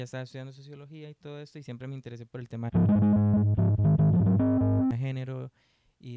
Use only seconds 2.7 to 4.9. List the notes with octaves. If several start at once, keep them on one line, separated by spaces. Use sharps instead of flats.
G#2 F3
G#3
G#2
G#3
G#2
G#2
G#2 F3
G#2
D#3
G#2 D#3
F3
G#2
F#3
G#2 C4
G#2